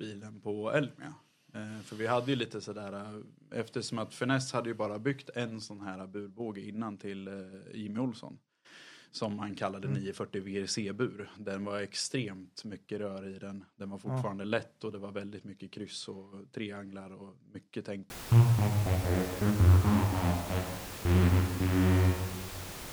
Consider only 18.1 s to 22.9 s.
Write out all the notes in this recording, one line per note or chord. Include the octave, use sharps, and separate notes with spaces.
A#2
G#2
F#2
F2
F#2
G#2
F2
F#2
G#2
F#2
F#2
F2
F#2
F2
F#2
F2
F#2
F#2